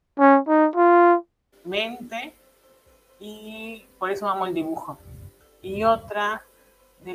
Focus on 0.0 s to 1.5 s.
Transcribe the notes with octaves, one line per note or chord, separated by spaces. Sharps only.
C#4
D#4
F4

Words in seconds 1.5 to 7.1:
mente y por eso amo el dibujo. Y otra de